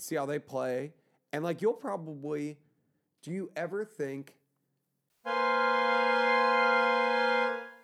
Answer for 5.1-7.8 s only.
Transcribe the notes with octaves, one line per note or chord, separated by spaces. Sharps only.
A#3 B4 C5 F5 G#5 C6